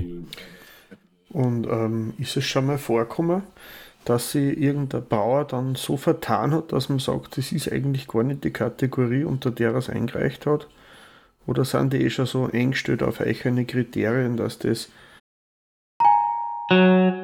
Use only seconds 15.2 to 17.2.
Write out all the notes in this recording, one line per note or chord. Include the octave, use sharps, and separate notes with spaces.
G#5 A#5
F#3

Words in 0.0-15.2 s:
In die, Und ähm, ist es schon mal vorgekommen, dass sich irgendein Bauer dann so vertan hat, dass man sagt, das ist eigentlich gar nicht die Kategorie, unter der er es eingereicht hat? Oder sind die eh schon so eingestellt auf eigene Kriterien, dass das